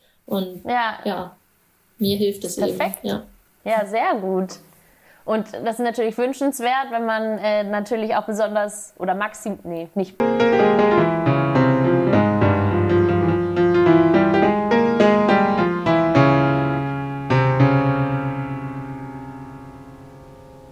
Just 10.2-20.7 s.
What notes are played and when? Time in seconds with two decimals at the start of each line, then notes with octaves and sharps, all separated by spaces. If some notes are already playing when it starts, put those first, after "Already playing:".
Already playing: A#3 C4 G#4 A#4 C5
10.40 A#3 A#4
10.52 G4
10.59 G#3 G#4
10.79 G#3 G#4
10.91 F4
10.97 E3 E4
11.26 C#3 C#4
11.55 C3 C4
11.84 F3
12.07 G3
12.13 G#2 G#3
12.41 G2 G3
12.71 F3
12.89 F3
13.09 F3
13.21 E3
13.28 F3
13.56 F3
13.74 F4
13.86 E3 E4
14.14 G3 G4
14.34 G4
14.42 G#3 G#4
14.71 A#3 A#4
15.00 G#3 G#4
15.29 G3 G4
15.58 F3 F4
15.86 E3 E4
16.15 C#3 C#4
17.30 C3 C4
17.60 C#3 C#4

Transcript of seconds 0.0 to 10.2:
Und ja, ja mir hilft es Perfekt. eben. Ja. ja, sehr gut. Und das ist natürlich wünschenswert, wenn man äh, natürlich auch besonders oder maxim, nee, nicht